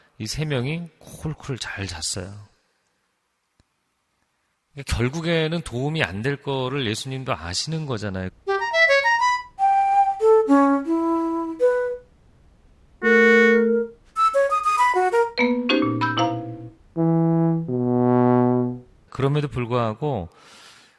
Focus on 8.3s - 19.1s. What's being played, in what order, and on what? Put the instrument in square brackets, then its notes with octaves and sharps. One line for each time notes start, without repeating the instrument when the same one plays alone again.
[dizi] G4
A#5
E5
C#5
A#5
B5
[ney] G5
A4
C#4
E4
B4
[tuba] A3 [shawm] F#4 [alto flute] A#4
[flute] E6
C#5
D#6
D#6
B5
F#4
A#4
[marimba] A#3 B3 B4
C#4 D#4 F#4 G4 C5
A#2
B5 E6 G6
B2 E4 C5 F5 A#5
[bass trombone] E3
B2